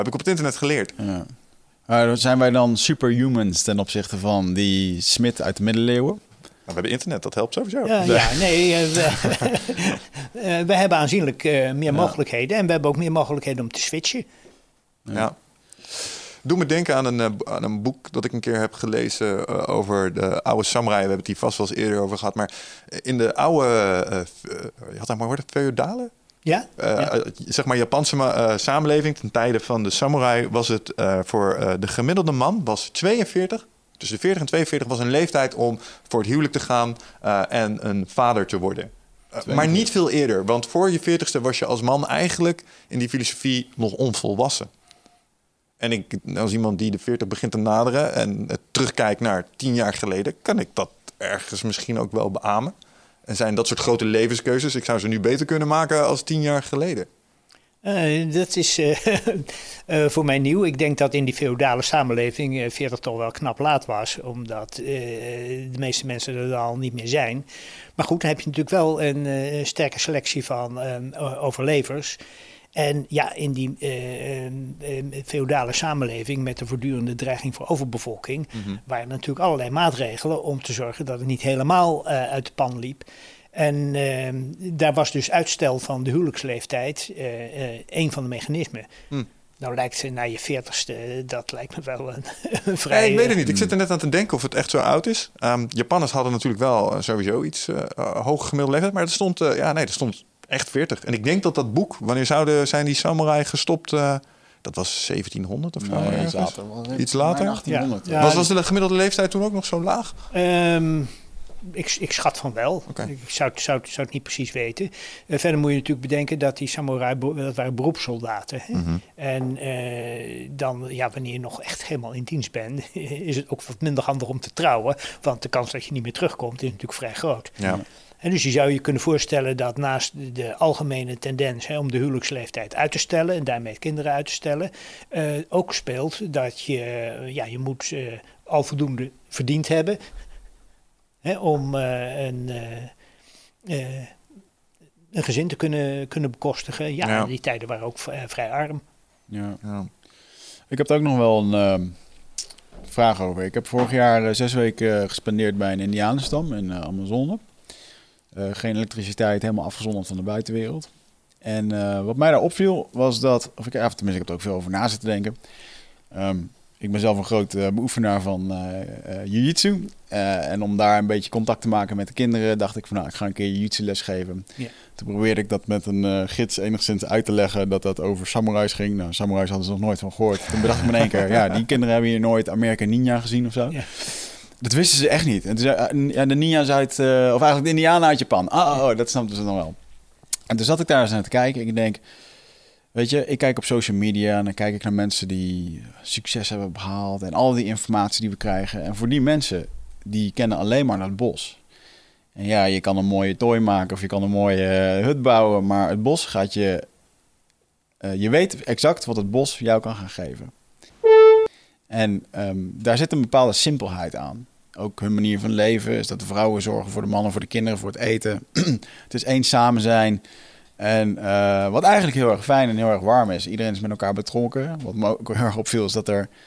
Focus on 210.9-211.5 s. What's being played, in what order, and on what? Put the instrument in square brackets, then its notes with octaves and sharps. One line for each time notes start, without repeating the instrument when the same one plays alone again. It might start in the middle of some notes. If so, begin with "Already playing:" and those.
[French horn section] A4